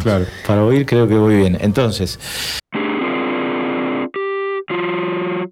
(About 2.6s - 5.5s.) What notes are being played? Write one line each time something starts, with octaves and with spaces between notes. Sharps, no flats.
A3 D4 G4 G#4
C4 D4 F4 G#4 A#4
G4
F#3 F4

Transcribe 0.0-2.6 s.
Claro. Para oír creo que voy bien. Entonces,